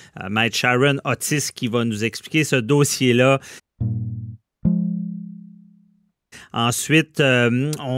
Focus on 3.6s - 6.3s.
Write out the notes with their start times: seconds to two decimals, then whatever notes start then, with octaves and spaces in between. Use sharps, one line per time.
3.81 G2 A#2
4.65 F3 G#3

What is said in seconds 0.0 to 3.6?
euh, Sharon Otis qui va nous expliquer ce dossier-là.